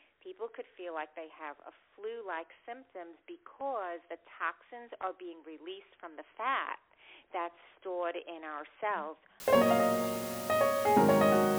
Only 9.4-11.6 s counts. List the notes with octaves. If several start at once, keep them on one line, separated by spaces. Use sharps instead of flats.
C5
A#2 F#3 A#3 C#5
D#5
F5
D#5
D#5
C#5
G#4
G#2 D#3 F#3 C4 A#4
C#5
D#5
F#4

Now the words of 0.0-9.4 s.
people could feel like they have a flu-like symptoms because the toxins are being released from the fat that's stored in our cells.